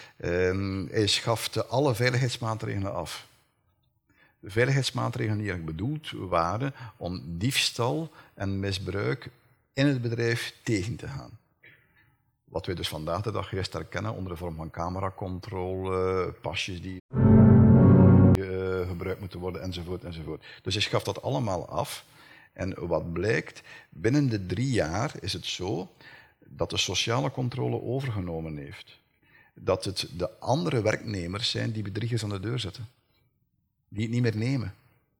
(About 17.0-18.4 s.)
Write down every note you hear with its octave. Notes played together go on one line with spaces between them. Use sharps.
G#1 F#2 C3 G3 A3
C2 G2 F3 F#3 A#3 C#4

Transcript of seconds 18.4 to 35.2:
uh, gebruikt moeten worden, enzovoort, enzovoort. Dus hij schaft dat allemaal af. En wat blijkt, binnen de drie jaar is het zo dat de sociale controle overgenomen heeft. Dat het de andere werknemers zijn die bedriegers aan de deur zetten. Die het niet meer nemen.